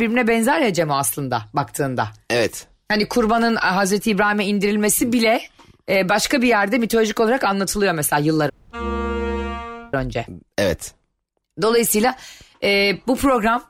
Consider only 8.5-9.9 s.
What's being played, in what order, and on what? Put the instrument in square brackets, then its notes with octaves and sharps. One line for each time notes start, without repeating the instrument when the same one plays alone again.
[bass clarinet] C#2 [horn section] A#3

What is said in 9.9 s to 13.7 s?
önce. Evet. Dolayısıyla e, bu program